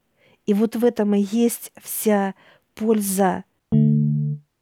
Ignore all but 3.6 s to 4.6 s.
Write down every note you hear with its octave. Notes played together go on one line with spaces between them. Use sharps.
D3 A3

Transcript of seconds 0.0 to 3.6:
И вот в этом и есть вся польза,